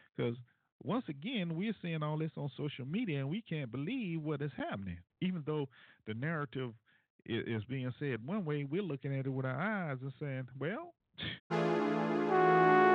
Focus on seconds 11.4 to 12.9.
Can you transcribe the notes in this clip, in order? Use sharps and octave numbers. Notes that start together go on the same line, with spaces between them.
E3 A3 D4 F4 G#4
F#4